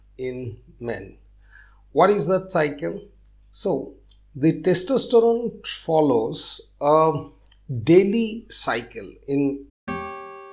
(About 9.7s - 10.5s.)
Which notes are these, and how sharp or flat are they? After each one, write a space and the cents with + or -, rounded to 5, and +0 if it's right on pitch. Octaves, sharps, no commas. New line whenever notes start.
G4 +0 C#5 -15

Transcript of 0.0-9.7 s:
in men what is that cycle so the testosterone follows a daily cycle in